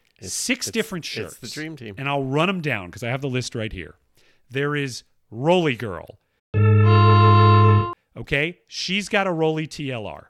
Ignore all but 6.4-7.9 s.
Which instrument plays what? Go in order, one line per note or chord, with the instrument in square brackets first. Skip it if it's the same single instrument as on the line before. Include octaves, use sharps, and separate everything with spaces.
[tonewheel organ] G#2 A4
[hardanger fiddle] F4